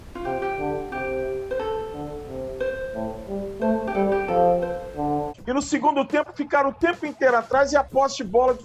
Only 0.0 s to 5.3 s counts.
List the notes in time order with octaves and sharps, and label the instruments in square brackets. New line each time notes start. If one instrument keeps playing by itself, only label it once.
[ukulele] F4
[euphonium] C3 [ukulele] G4
[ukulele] G4
[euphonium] D3
[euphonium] C3 [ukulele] G4
[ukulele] C5
A4
[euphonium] D3
C3
[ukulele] C5
[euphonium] A2
G3
[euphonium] A3 [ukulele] C5
[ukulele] G4
[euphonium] G3 [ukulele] A4
[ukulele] G4
[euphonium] F3 [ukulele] A4
[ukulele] C5
[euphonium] D3